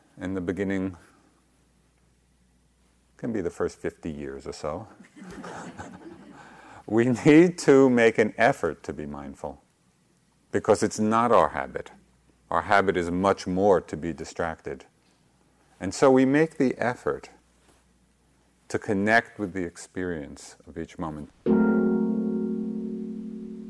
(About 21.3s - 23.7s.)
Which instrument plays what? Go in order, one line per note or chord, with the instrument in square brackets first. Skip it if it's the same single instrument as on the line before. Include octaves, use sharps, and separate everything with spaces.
[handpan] F#3 G#3 A3 C4 F#4 A#4